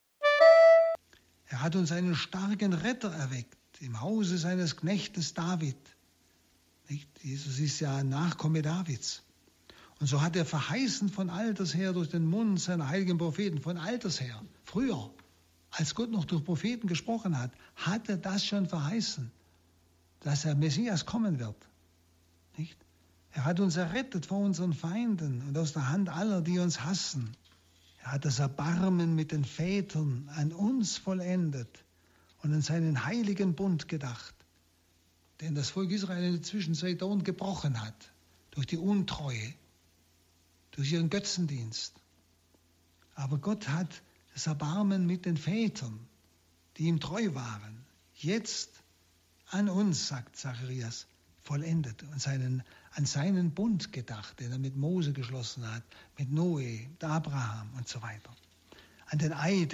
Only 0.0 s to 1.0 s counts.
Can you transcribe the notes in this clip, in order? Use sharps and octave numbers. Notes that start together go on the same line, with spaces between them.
D5
E5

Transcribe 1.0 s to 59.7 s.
Er hat uns einen starken Retter erweckt im Hause seines Knechtes David. Nicht? Jesus ist ja ein Nachkomme Davids. Und so hat er verheißen von alters her durch den Mund seiner heiligen Propheten, von alters her, früher, als Gott noch durch Propheten gesprochen hat, hat er das schon verheißen, dass der Messias kommen wird. Nicht? Er hat uns errettet vor unseren Feinden und aus der Hand aller, die uns hassen. Er hat das Erbarmen mit den Vätern an uns vollendet und an seinen heiligen Bund gedacht, den das Volk Israel in der Zwischenzeit dauernd gebrochen hat, durch die Untreue, durch ihren Götzendienst. Aber Gott hat das Erbarmen mit den Vätern, die ihm treu waren, jetzt an uns, sagt Zacharias, vollendet und seinen, an seinen Bund gedacht, den er mit Mose geschlossen hat, mit Noe, mit Abraham und so weiter. An den Eid,